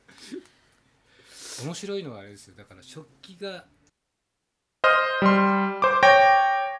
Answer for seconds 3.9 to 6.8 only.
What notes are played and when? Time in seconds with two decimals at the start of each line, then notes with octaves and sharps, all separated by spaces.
4.84 C5 D#5 F6
5.22 G3 C6
5.82 C5 D6
6.03 C#5 G5 A#6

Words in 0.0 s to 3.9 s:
面白いのはあれですよ。だから食器が